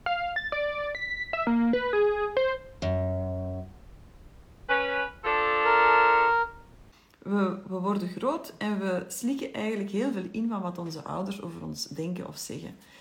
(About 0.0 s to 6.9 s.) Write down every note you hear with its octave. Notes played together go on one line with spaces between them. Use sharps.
F5
A6
D5
B6
E5
A#3
B4
G#4
C5
F#2
C#4 B4
F3 D4 A4
A#4